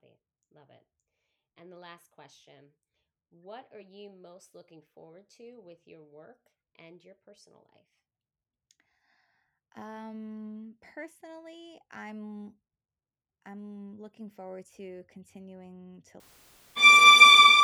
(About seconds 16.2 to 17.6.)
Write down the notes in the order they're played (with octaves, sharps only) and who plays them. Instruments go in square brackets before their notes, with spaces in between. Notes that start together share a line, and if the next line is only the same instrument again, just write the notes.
[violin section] D6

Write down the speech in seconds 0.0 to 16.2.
it. Love it. And the last question. What are you most looking forward to with your work and your personal life? Um, personally, I'm I'm looking forward to continuing to